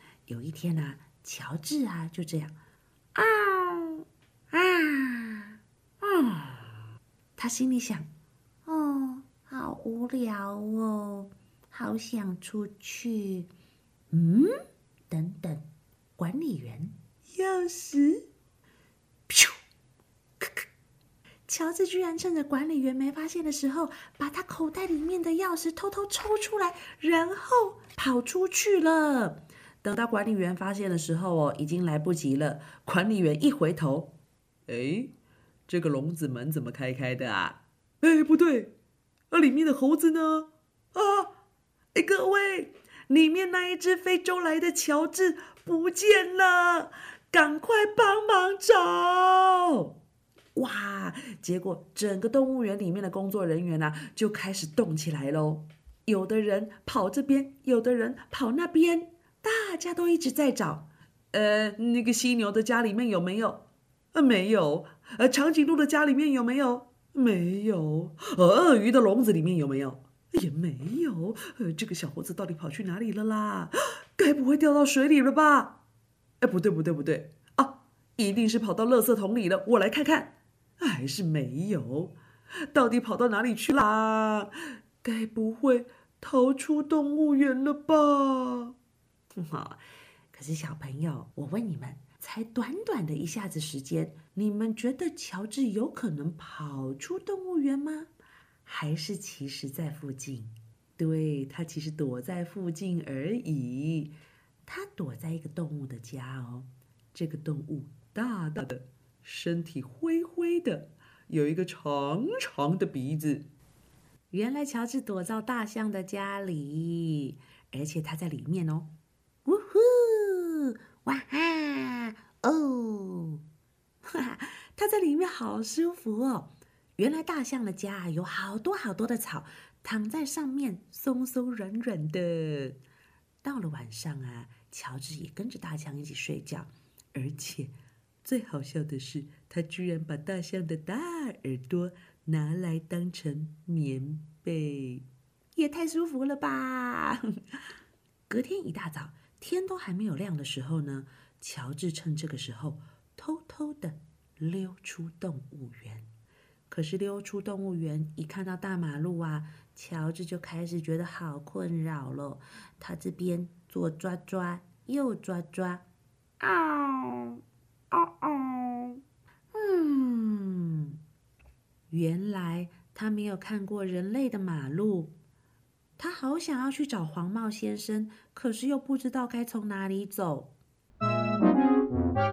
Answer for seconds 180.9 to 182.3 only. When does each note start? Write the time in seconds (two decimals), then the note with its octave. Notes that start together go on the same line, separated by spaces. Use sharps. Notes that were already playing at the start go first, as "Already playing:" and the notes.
181.00 A#2 G#3 E5 E6
181.39 F#3 G3 A3 B3 D#4 F4
181.53 C4 C#4 F#4 G#4
181.89 F2 B2
182.14 G#2 G4 C#5 G5 F6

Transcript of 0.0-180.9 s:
有一天呢。乔治啊，就这样，啊啊啊！他心里想：“哦，好无聊哦，好想出去。”嗯，等等，管理员钥匙！乔治居然趁着管理员没发现的时候，把他口袋里面的钥匙偷偷抽出来，然后跑出去了。等到管理员发现的时候哦，已经来不及了。管理员一回头，哎，这个笼子门怎么开开的啊？哎，不对，那里面的猴子呢？啊，哎，各位，里面那一只非洲来的乔治不见了，赶快帮忙找！哇，结果整个动物园里面的工作人员呢，就开始动起来喽。有的人跑这边，有的人跑那边。大家都一直在找，呃，那个犀牛的家里面有没有？呃，没有。呃，长颈鹿的家里面有没有？没有。鳄鱼的笼子里面有没有？也没有。呃，这个小猴子到底跑去哪里了啦？该不会掉到水里了吧？哎，不对，不对，不对啊！一定是跑到垃圾桶里了。我来看看，还是没有。到底跑到哪里去啦？该不会逃出动物园了吧？哈，可是小朋友，我问你们，才短短的一下子时间，你们觉得乔治有可能跑出动物园吗？还是其实在附近？对他其实躲在附近而已。他躲在一个动物的家哦。这个动物大大的，身体灰灰的，有一个长长的鼻子。原来乔治躲到大象的家里，而且他在里面哦。哇哈！哦，哈哈，它在里面好舒服哦。原来大象的家有好多好多的草，躺在上面松松软软的。到了晚上啊，乔治也跟着大象一起睡觉。而且最好笑的是，他居然把大象的大耳朵拿来当成棉被，也太舒服了吧！隔天一大早。天都还没有亮的时候呢，乔治趁这个时候偷偷的溜出动物园。可是溜出动物园，一看到大马路啊，乔治就开始觉得好困扰了。他这边左抓抓，右抓抓，嗷嗷嗷，嗯，原来他没有看过人类的马路。他好想要去找黄帽先生，可是又不知道该从哪里走。